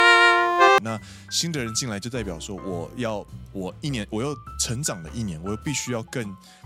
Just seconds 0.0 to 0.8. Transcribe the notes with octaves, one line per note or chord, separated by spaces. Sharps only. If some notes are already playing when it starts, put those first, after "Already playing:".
Already playing: F4 A#4
G4 C5